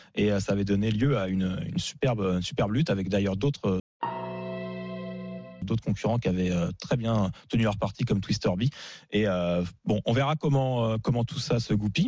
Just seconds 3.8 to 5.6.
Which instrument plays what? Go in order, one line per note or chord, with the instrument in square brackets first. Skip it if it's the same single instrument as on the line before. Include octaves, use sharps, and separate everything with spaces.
[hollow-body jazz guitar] B1 A#5 [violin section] C5 E5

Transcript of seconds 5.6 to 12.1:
d'autres concurrents qui avaient très bien tenu leur parti comme Twister Bee et euh, bon on verra comment comment tout ça se goupille.